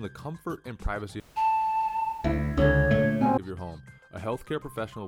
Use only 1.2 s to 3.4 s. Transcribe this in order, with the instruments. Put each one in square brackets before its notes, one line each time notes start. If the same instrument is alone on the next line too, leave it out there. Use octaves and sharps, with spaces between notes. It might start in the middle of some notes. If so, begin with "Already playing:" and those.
[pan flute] A5
[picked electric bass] D2 [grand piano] E4
[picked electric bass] C#2 [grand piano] D3 [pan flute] C#5
[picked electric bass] A#2 A3
[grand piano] B2 C4 [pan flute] G#5